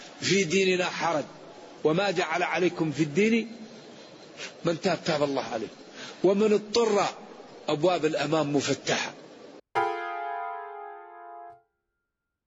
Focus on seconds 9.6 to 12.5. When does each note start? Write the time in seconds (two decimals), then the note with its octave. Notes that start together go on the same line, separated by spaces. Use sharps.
9.75 F4 G#4 A4 G5 B5 F6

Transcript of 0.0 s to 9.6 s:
في ديننا حرج. وما جعل عليكم في الدين من تاب تاب الله عليه. ومن اضطر أبواب الأمام مفتحة.